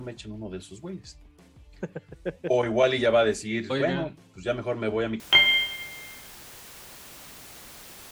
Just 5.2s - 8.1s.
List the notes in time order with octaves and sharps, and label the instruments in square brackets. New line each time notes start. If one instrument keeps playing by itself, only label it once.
[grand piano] C7 G7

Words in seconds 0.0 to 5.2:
me echen uno de esos güeyes. O igual y ya va a decir, bueno, pues ya mejor me voy a mi